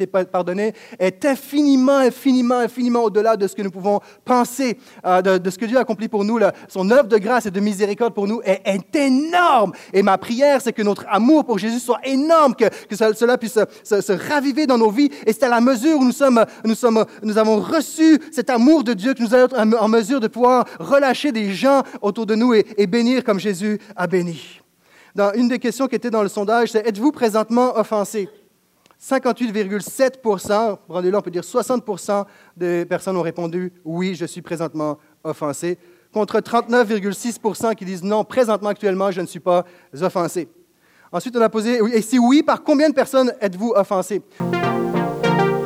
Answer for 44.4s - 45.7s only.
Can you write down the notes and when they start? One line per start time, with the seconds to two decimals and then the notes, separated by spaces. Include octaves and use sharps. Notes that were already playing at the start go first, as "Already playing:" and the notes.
Already playing: C3 F3 A#3
44.53 F4
44.63 C3 F3 A#3 G4
44.93 D3 F3 A#3
45.23 D3 F3 A#3 A#4
45.39 G4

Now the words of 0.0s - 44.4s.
pardonnés est infiniment, infiniment, infiniment au-delà de ce que nous pouvons penser, euh, de, ce que Dieu a accompli pour nous. son œuvre de grâce et de miséricorde pour nous est, énorme. Et ma prière, c'est que notre amour pour Jésus soit énorme, que cela puisse se, raviver dans nos vies. Et c'est à la mesure où nous, sommes, nous, sommes, nous avons reçu cet amour de Dieu que nous allons être en mesure de pouvoir relâcher des gens autour de nous et, bénir comme Jésus a béni. Une des questions qui était dans le sondage, c'est êtes-vous présentement offensé? 58,7 rendez-le, on peut dire 60% des personnes ont répondu oui, je suis présentement offensé, contre 39,6 qui disent non, présentement, actuellement, je ne suis pas offensé. Ensuite, on a posé, et si oui, par combien de personnes êtes-vous offensé?